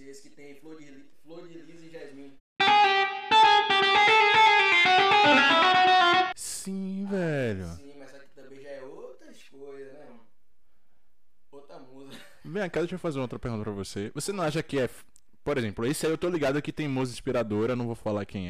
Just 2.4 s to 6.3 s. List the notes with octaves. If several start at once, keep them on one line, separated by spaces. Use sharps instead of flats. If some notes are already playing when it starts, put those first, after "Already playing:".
G4
G#4
G4
A4
G#4
G4
G4
G#4
A4
G#4
A4
G#4
G4
F4
F#4
G4
G#4
D4
C4
C#4
E4
F#4
F#4
F#4
F4
F#4